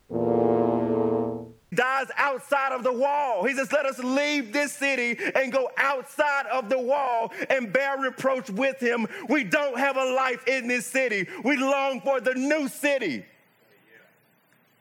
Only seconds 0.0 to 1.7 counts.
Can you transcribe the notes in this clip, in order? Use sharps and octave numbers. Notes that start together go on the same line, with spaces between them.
E2 A#2 A4